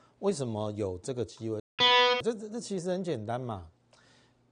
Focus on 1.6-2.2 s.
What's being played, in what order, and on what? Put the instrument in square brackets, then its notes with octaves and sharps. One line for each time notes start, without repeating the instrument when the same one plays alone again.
[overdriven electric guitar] B3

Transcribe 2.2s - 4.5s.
这这这其实很简单嘛，